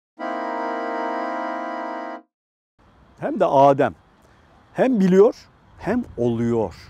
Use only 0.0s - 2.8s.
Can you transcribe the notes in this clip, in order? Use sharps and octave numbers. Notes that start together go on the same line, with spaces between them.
A#3 C4 D#4 E4 A#4 B5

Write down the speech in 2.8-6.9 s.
hem de Adem. Hem biliyor hem oluyor.